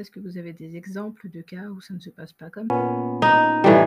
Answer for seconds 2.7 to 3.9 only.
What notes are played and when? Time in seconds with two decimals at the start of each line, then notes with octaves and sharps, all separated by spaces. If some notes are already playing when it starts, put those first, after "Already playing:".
Already playing: A#2 B3 C#4
3.22 D#4
3.64 A2 E3 G3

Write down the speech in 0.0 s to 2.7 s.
Est-ce que vous avez des exemples de cas où ça ne se passe pas comme